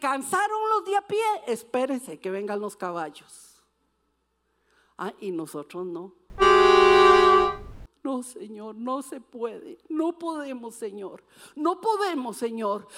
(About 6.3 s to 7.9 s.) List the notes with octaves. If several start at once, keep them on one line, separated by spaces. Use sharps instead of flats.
G#3 F#4 G4